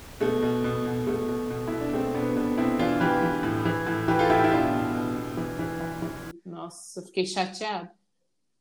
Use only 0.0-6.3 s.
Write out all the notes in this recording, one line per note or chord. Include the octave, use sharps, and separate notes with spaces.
B2 A3
B2
B2
B2
B2 A3
B2
B2
B2 E4
D4
B2 A3 C4
B2 B3 D4
B2 B3 D4
B2 C4 E4
E3 D4 F4
E3 G4 B4
E3
A2
E3
A2
E3 G4 B4
F4 A4
A2 E4 G4
E4
B2 D4 F4
B2
B2
B2
E3
E3
E3
E3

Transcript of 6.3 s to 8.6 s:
Nossa, eu fiquei chateada.